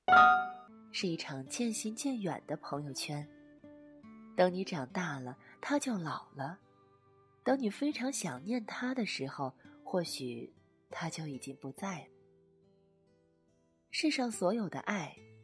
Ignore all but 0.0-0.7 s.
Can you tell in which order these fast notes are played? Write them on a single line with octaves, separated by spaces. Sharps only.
F#5 F6 D#6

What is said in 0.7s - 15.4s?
是一场渐行渐远的朋友圈，等你长大了，他就老了；等你非常想念他的时候，或许。他就已经不在。世上所有的爱，